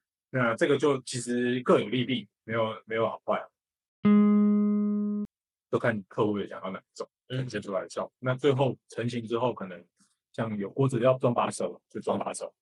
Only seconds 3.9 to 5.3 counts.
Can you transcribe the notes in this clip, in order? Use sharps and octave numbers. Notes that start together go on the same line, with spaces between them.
G#3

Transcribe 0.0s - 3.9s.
那这个就其实各有利弊，没有没有好坏，